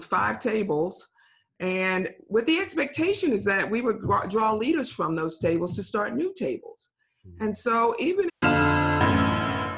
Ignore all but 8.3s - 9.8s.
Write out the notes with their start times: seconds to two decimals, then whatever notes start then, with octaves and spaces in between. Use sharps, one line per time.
8.42 F2 D3 F5 F6 E7
9.00 A1 F#2